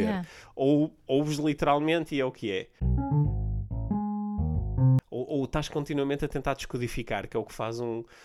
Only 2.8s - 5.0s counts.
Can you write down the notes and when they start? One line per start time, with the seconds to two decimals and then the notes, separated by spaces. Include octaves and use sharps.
2.81 B1
2.98 C#4
3.11 D3
3.24 G#1
3.71 A1
3.91 G#3
4.38 D#2
4.54 G#1
4.78 C3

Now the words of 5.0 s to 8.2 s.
Ou, ou estás continuamente a tentar descodificar, que é o que faz um,